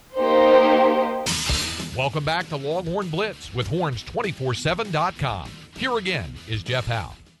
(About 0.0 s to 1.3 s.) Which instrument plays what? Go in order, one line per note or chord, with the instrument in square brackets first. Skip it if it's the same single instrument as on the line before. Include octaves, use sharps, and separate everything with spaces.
[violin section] A#3 D#4 G4 C5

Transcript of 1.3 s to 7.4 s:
Welcome back to Longhorn Blitz with horns247.com. Here again is Jeff Howe.